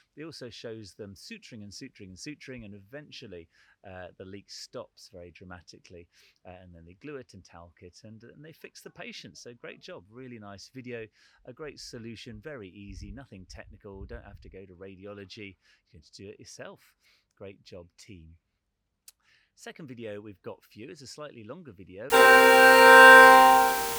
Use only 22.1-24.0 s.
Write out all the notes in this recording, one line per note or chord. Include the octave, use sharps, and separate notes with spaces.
C4 G4 A#4